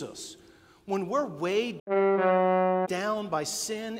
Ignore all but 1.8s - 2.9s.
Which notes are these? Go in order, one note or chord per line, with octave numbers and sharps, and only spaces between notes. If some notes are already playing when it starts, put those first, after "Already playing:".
G3
F#3